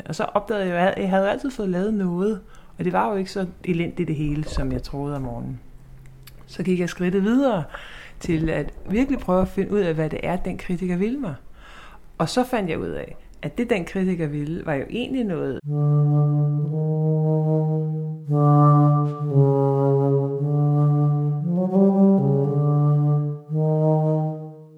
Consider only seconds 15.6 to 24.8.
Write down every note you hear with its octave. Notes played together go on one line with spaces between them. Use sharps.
D3
E3
D#3
D3
D3
C#3
D3
F3
F#3
F#3
G3
G3
C#3
D3
D#3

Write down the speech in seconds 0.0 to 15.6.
Og så opdagede jeg, at jeg havde altid fået lavet noget, og det var jo ikke så elendigt det hele, som jeg troede om morgenen. Så gik jeg skridtet videre, til at virkelig prøve at finde ud af, hvad det er, den kritiker vil mig. Og så fandt jeg ud af, at det den kritiker ville, var jo egentlig noget